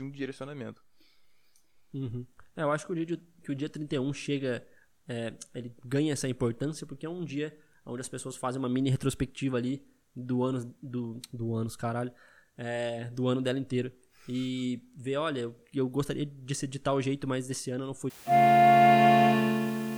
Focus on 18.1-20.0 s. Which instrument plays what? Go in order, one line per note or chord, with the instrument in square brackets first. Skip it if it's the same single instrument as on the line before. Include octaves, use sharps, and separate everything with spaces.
[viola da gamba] C#3 A3 F4 [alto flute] F5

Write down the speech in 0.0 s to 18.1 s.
um direcionamento. Uhum. É, eu acho que o dia, que o dia 31 chega, é, ele ganha essa importância porque é um dia onde as pessoas fazem uma mini retrospectiva ali do ano, do, do anos, caralho, é, do ano dela inteiro. E ver, olha, eu, gostaria de ser de tal jeito, mas esse ano não foi